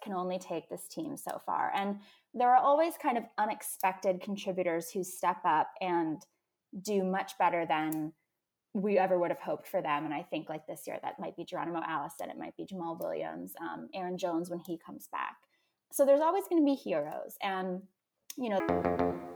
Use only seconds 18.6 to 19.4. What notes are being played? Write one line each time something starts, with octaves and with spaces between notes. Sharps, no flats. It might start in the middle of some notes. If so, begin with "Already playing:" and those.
Already playing: E4 G#4
F2
F2
F2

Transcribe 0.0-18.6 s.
can only take this team so far. And there are always kind of unexpected contributors who step up and do much better than we ever would have hoped for them. And I think like this year, that might be Geronimo Allison, it might be Jamaal Williams, um, Aaron Jones when he comes back. So there's always going to be heroes. And, you know,